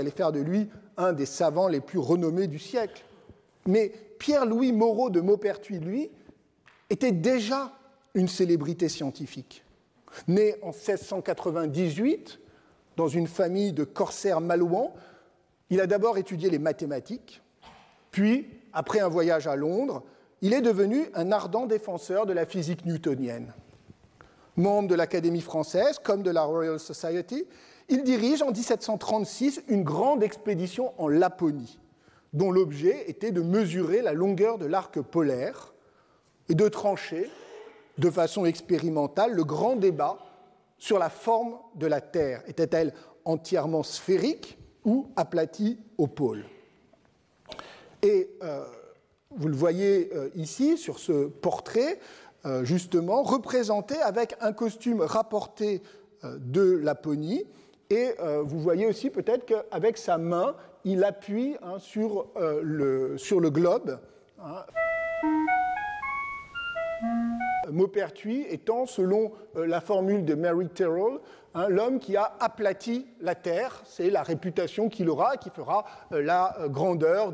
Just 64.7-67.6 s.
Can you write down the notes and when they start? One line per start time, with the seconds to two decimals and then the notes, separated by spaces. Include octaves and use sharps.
64.76 E5
65.23 D#4
65.47 F#5
65.76 G#5
66.02 C#6
66.55 F6
66.76 E5
67.02 A#3
67.40 F#5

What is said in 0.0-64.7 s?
allait faire de lui un des savants les plus renommés du siècle. Mais Pierre-Louis Moreau de Maupertuis, lui, était déjà une célébrité scientifique. Né en 1698 dans une famille de corsaires malouans, il a d'abord étudié les mathématiques, puis après un voyage à Londres, il est devenu un ardent défenseur de la physique newtonienne. Membre de l'Académie française comme de la Royal Society, il dirige en 1736 une grande expédition en Laponie, dont l'objet était de mesurer la longueur de l'arc polaire et de trancher, de façon expérimentale, le grand débat sur la forme de la Terre. Était-elle entièrement sphérique ou aplatie au pôle? Et euh, vous le voyez euh, ici sur ce portrait, euh, justement, représenté avec un costume rapporté de Laponie. Et vous voyez aussi peut-être qu'avec sa main, il appuie hein, sur, le, sur, le, globe Hein,